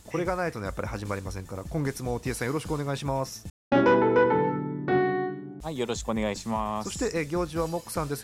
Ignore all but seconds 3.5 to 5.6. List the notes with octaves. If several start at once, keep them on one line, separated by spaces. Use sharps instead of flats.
B2 G3 B3 C#4 E4 G4
B4
A4
B4
D3 F#3 B3 A4
C#3 G3 D4 F#4